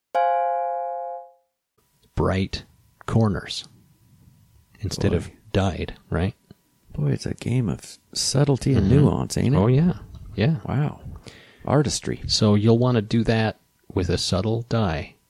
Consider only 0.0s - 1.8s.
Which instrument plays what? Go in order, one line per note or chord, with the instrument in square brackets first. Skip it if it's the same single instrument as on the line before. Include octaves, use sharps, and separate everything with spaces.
[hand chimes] C5 F5 G#5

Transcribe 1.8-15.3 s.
bright corners instead of dyed, right? Boy, it's a game of subtlety and mm-hmm. nuance, ain't it? Oh yeah. Yeah. Wow. Artistry. So you'll want to do that with a subtle dye